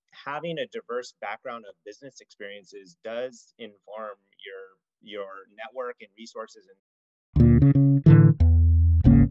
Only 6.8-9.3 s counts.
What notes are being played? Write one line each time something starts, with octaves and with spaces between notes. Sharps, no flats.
D2 A#2
C#3
C#3
A2 D3 E3
E2
D#1 G#1 C#3 A#3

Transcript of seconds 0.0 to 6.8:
having a diverse background of business experiences does inform your your network and resources and